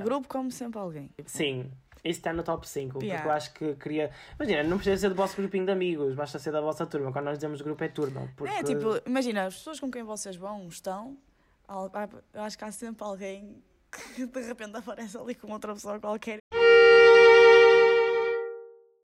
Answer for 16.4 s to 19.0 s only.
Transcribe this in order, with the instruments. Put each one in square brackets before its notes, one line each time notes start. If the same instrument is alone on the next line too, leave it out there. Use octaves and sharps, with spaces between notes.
[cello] G4 A#4